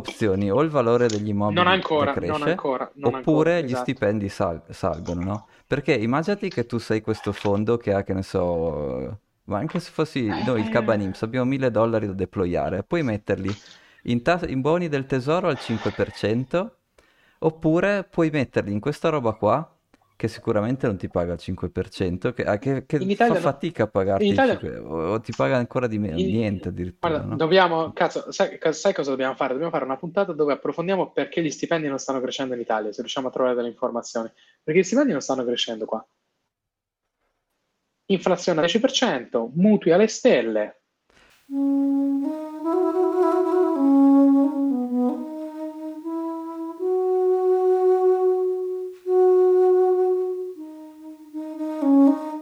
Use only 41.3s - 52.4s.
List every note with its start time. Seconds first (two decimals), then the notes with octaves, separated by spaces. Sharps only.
41.50 C#4
42.20 C#4
42.25 D#4
42.63 E4
42.73 F#4
42.83 E4
42.93 F#4
43.03 E4
43.13 F#4
43.23 E4
43.32 F#4
43.43 E4
43.52 F#4
43.63 E4
43.76 C#4
44.44 D#4
44.52 C#4
44.71 B3
44.89 B3
45.09 D#4
46.03 E4
46.79 F#4
49.06 F#4
50.57 D#4
51.32 D#4
51.57 D#4
51.82 C#4
52.07 D#4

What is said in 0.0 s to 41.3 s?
opzioni, o il valore degli Non immobili ancora, non decresce, ancora, non oppure ancora, gli esatto. stipendi sal- salgono, no? Perché immaginati che tu sei questo fondo che ha, che ne so, ma anche se fossi noi, il Cabanims, abbiamo mille dollari da deployare, puoi metterli in, ta- in buoni del tesoro al 5%, oppure puoi metterli in questa roba qua, che sicuramente non ti paga il 5%, che, ah, che- che In fa Italia fatica a pagarti Italia 5%, o, ti paga ancora di meno, In- niente addirittura, Guarda, no? dobbiamo, cazzo, sai, sai cosa dobbiamo fare? Dobbiamo fare una puntata dove approfondiamo perché gli stipendi non stanno crescendo in Italia, se riusciamo a trovare delle informazioni. Perché gli stipendi non stanno crescendo qua. Inflazione al 10%, mutui alle stelle.